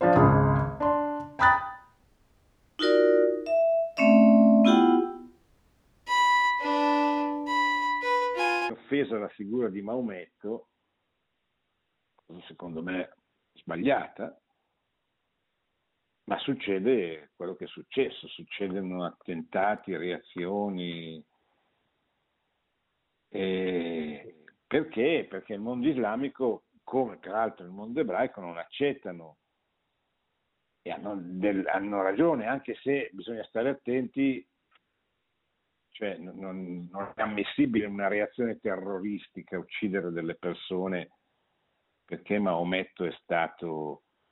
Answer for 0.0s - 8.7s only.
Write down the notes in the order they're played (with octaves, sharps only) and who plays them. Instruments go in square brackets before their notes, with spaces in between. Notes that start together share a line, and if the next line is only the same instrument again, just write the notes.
[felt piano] F3 D4 F4 C5
G#1 C#2 G#4 D#6
D4 C6
G5 A#5 B5 D#6 F#6 A6
[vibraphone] D#4 F4 F#4 A#4 D5
E5
A3 C4 C#4 D5 E5
B3 E4 F4 G4 F#5 G5
[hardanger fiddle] B5
D4 B4
B5
B4
F4 G#5